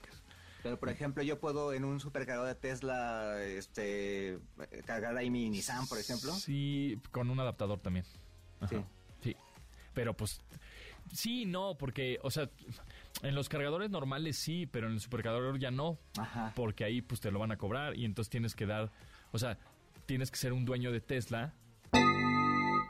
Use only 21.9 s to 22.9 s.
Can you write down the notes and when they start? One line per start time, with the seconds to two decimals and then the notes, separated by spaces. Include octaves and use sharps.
21.93 G1 B3 A5 D#6 B6 C7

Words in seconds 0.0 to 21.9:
que es. Pero, por ejemplo, yo puedo en un supercargador de Tesla este, cargar ahí mi Nissan, por ejemplo. Sí, con un adaptador también. Ajá, Sí. Pero pues, sí, no, porque, o sea, en los cargadores normales sí, pero en el supercargador ya no. Ajá. porque ahí pues te lo van a cobrar y entonces tienes que dar, o sea, tienes que ser un dueño de Tesla